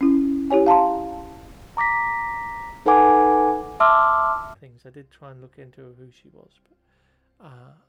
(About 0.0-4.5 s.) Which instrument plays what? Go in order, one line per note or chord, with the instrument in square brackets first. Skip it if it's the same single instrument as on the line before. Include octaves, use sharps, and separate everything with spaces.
[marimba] C#4 E4
E4 G4 C#5 G#5
F5 A5 A#5 C6
[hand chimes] A#5 D6 A#6 B6
D#4 A4 B4 F#5 G#5 D6
[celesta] E5 A5 C6 D6 E6 F6